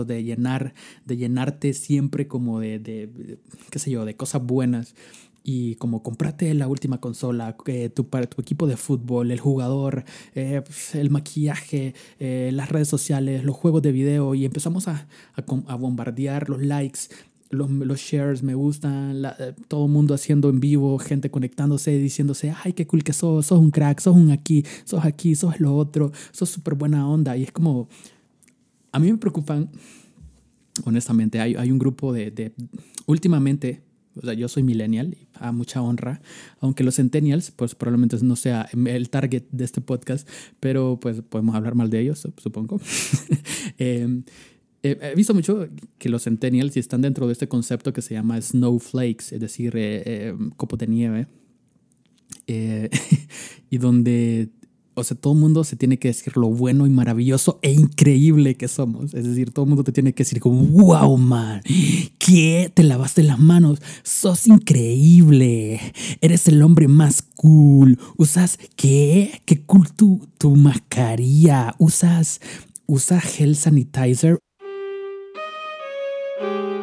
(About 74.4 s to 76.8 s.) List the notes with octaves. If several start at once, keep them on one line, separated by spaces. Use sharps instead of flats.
G4
D#5
C#5
G#3 G4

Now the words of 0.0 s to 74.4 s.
de llenar, de llenarte siempre como de, de, qué sé yo, de cosas buenas. Y como comprarte la última consola, eh, tu, tu equipo de fútbol, el jugador, eh, pues, el maquillaje, las redes sociales, los juegos de video. Y empezamos a, a, a bombardear los likes los, los, shares me gustan, eh, todo el mundo haciendo en vivo, gente conectándose, diciéndose, ay, qué cool que sos, sos un crack, sos un aquí, sos aquí, sos lo otro, sos súper buena onda. Y es como, a mí me preocupan, honestamente, hay, hay un grupo de, de, últimamente, o sea, yo soy millennial, a mucha honra, aunque los centennials, pues probablemente no sea el target de este podcast, pero pues podemos hablar mal de ellos, supongo. eh, he visto mucho que los centennials están dentro de este concepto que se llama snowflakes, es decir, eh, copos de nieve, y donde o sea, todo el mundo se tiene que decir lo bueno y maravilloso e increíble que somos. Es decir, todo el mundo te tiene que decir como, wow, man, ¿qué? Te lavaste las manos, sos increíble, eres el hombre más cool, usas, ¿qué? ¿Qué cool tu mascarilla? Usas, usa gel sanitizer.